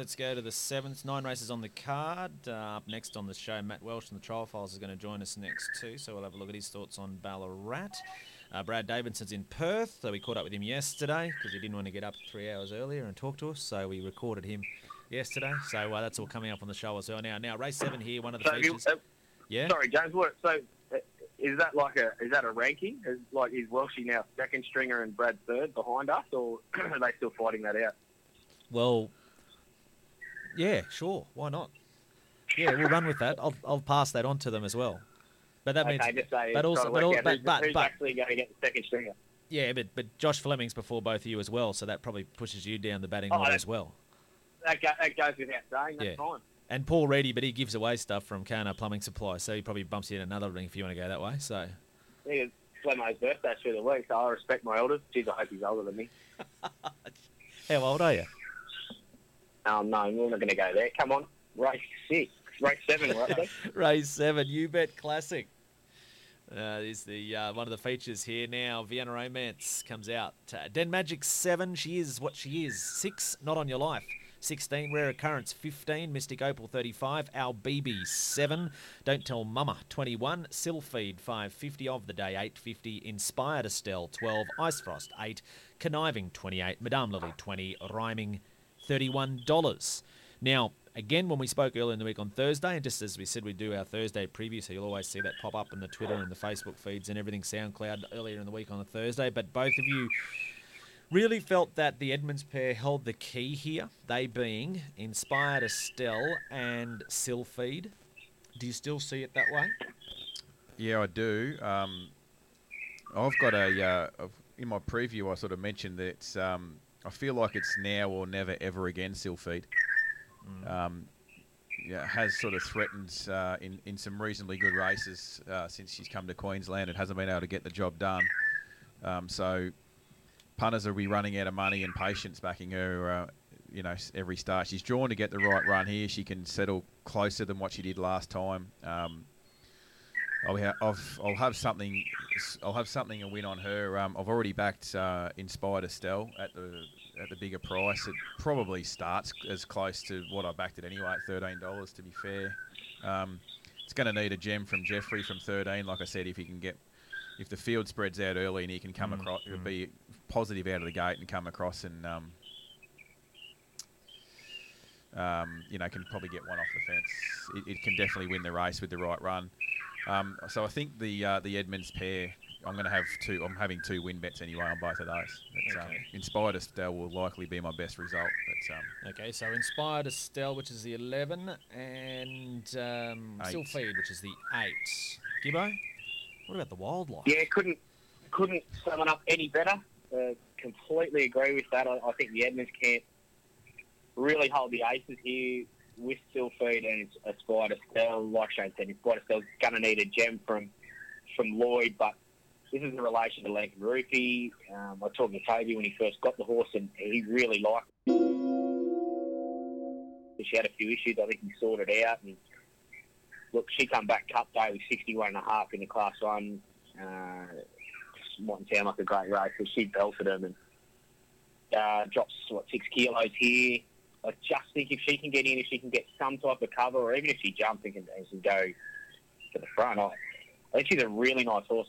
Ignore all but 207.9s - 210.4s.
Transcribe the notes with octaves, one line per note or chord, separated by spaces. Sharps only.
C4 E4 F4 B4 C#5 F5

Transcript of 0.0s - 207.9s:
Let's go to the seventh. Nine races on the card. Uh, up next on the show, Matt Welsh from the Trial Files is going to join us next too. So we'll have a look at his thoughts on Ballarat. Uh, Brad Davidson's in Perth, so we caught up with him yesterday because he didn't want to get up three hours earlier and talk to us. So we recorded him yesterday. So uh, that's all coming up on the show as well. Now, now race seven here, one of the So, you, features. uh, yeah. sorry, James. What? So, is that like a is that a ranking? Is like is Welshie now second stringer and Brad third behind us, or are they still fighting that out? Well, yeah, sure. Why not? Yeah, we'll run with that. I'll, I'll pass that on to them as well. But that means, okay, just say. but also- but work but- who's, but- who's but- actually going to get the second stringer? yeah, but but Josh Fleming's before both of you as well, so that probably pushes you down the batting Oh, that- as well. That, go, that goes without saying. That's Yeah. fine. And Paul Reedy, but he gives away stuff from Kano Plumbing Supply, so he probably bumps you in another ring if you want to go that way. So Yeah, it's Flemo's birthday through the week, so I respect my elders. Jeez, I hope he's older than me. how old are you? Um, no, we're not going to go there. Come on, race six, race seven, there. Race seven, you bet classic. Uh, is the uh, one of the features here now. Vienna Romance comes out. Uh, Den Magic seven. She is what she is. Six. Not on your life. 16, Rare Occurrence 15, Mystic Opal 35, Our BB 7, Don't Tell Mama 21, Sylpheed 550 of the day 850, Inspired Estelle 12, Ice Frost 8, Conniving 28, Madame Lily 20, Rhyming $31. Now, again, when we spoke earlier in the week on Thursday, and just as we said we do our Thursday preview, so you'll always see that pop up in the Twitter and the Facebook feeds and everything SoundCloud earlier in the week on a Thursday. But both of you really felt that the Edmonds pair held the key here, they being Inspired Estelle and Sylpheed. Do you still see it that way? Yeah, I do. Um, I've got a uh, in my preview. I sort of mentioned that um, I feel like it's now or never ever again. Sylpheed um, yeah, has sort of threatened uh, in in some reasonably good races uh, since she's come to Queensland and hasn't been able to get the job done. Um, so punters will be running out of money and patience backing her. Uh, you know, every start she's drawn to get the right run here. She can settle closer than what she did last time. Um, I'll, ha- I've, I'll have something. I'll have something a win on her. Um, I've already backed uh, Inspired Estelle at the at the bigger price. It probably starts as close to what I backed it anyway at thirteen dollars. To be fair, um, it's going to need a gem from Jeffrey from thirteen. Like I said, if he can get if the field spreads out early and he can come Mm, across, mm. be positive out of the gate and come across and um, um, you know can probably get one off the fence. It, it can definitely win the race with the right run. Um, so I think the uh, the Edmonds pair. I'm going to have two. I'm having two win bets anyway on both of those. But, um, Okay. Inspired Estelle will likely be my best result. But um, Okay, so Inspired Estelle, which is the 11, and um, Eight. Sylpheed, which is the 8. Gibbo, what about the wildlife? Yeah, couldn't couldn't sum it up any better. Uh, completely agree with that. I, I think the Edmonds camp really hold the aces here with Sylpheed and Inspired Estelle. Like Shane said, Inspired Estelle's going to need a gem from from Lloyd, but this is in relation to Lincoln Rupee. Um, I talked to Toby when he first got the horse, and he really liked